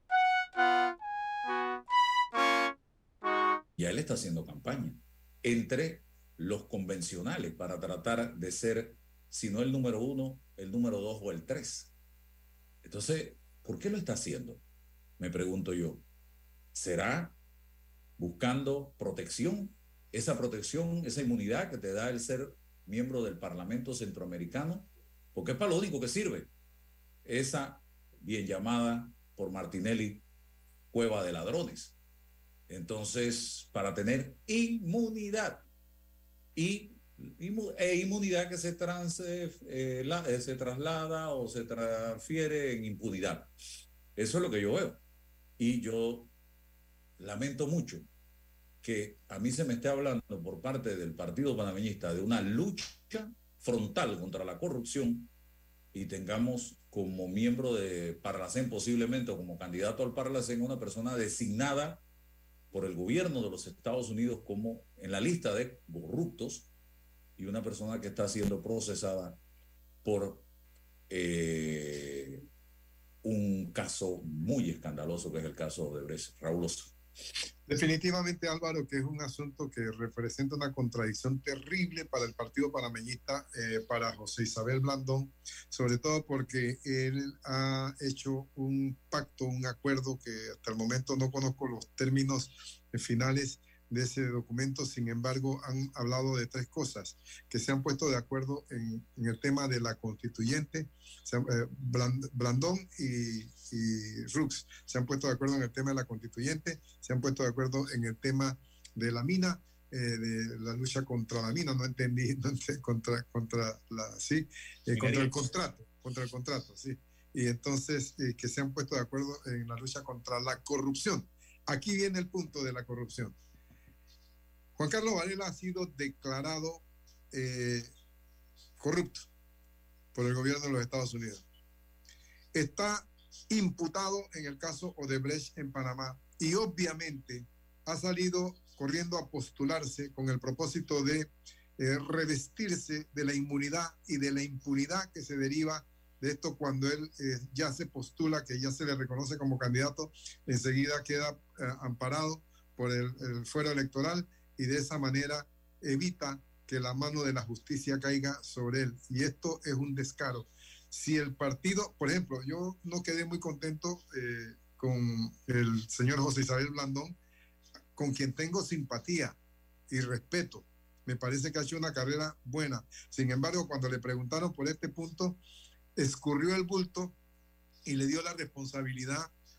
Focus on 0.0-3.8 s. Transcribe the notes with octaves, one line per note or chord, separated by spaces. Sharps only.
F#5
B3 F4 F#5
G#5
B3 F#4
B5
A#3 C#4 F4 C#6
G#3 D#4 F#4 C#6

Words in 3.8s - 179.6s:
ya él está haciendo campaña entre los convencionales para tratar de ser, si no el número uno, el número dos o el tres. Entonces, ¿por qué lo está haciendo? Me pregunto yo. ¿Será buscando protección? Esa protección, esa inmunidad que te da el ser miembro del Parlamento Centroamericano, porque es para lo único que sirve. Esa bien llamada por Martinelli cueva de ladrones. Entonces, para tener inmunidad y e inmunidad que se, trans, eh, la- eh, se traslada o se transfiere en impunidad. Eso es lo que yo veo. Y yo lamento mucho que a mí se me esté hablando por parte del Partido Panameñista de una lucha frontal contra la corrupción y tengamos como miembro de Parlacén posiblemente o como candidato al Parlacén una persona designada por el gobierno de los Estados Unidos como en la lista de corruptos y una persona que está siendo procesada por eh, un caso muy escandaloso que es el caso de Brecht, Raúl Ostro. Definitivamente, Álvaro, que es un asunto que representa una contradicción terrible para el Partido Panameñista, eh, para José Isabel Blandón, sobre todo porque él ha hecho un pacto, un acuerdo que hasta el momento no conozco los términos finales de ese documento, sin embargo, han hablado de tres cosas, que se han puesto de acuerdo en, en el tema de la constituyente, se han- eh, Bland- Blandón y, y Rux se han puesto de acuerdo en el tema de la constituyente, se han puesto de acuerdo en el tema de la mina, eh, de la lucha contra la mina, no entendí, no entendí, contra, contra la, sí, eh, contra el contrato, contra el contrato, sí. Y entonces eh, que se han puesto de acuerdo en la lucha contra la corrupción. Aquí viene el punto de la corrupción. Juan Carlos Varela ha sido declarado eh, corrupto por el gobierno de los Estados Unidos. Está imputado en el caso Odebrecht en Panamá y obviamente ha salido corriendo a postularse con el propósito de eh, revestirse de la inmunidad y de la impunidad que se deriva de esto cuando él eh, ya se postula, que ya se le reconoce como candidato, enseguida queda amparado por el fuero electoral y de esa manera evita que la mano de la justicia caiga sobre él. Y esto es un descaro. Si el partido, por ejemplo, yo no quedé muy contento eh, con el señor José Isabel Blandón, con quien tengo simpatía y respeto. Me parece que ha hecho una carrera buena. Sin embargo, cuando le preguntaron por este punto, escurrió el bulto y le dio la responsabilidad